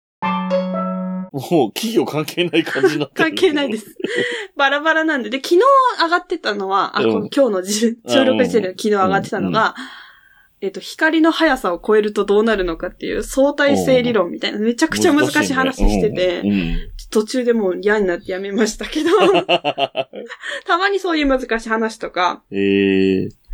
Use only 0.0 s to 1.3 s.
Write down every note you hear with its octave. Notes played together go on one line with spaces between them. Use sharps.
F#3 A5 C6 D6
C#5
E5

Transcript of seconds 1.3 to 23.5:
もう企業関係ない感じになってる。関係ないで。す。バラバラなんで。で、昨日上がってたのは、あ、うん今日のじ収録してる昨日上がってたのが、えっと、光の速さを超えるとどうなるのかっていう相対性理論みたいな、めちゃくちゃ難しい話してて、うんうん。途中でもう嫌になってやめましたけど、たまにそういう難しい話とか、ええ